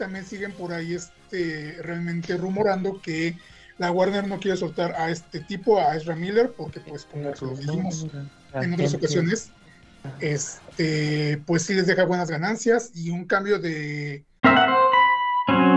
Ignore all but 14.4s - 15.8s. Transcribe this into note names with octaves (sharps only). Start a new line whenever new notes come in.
C4 A#4 E5 E6
F#5
C5
B5
F#3 C4 C#4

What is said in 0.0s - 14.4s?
también siguen por ahí este, realmente rumorando que la Warner no quiere soltar a este tipo, a Ezra Miller, porque pues como lo dijimos en otras ocasiones, este, pues sí les deja buenas ganancias y un cambio de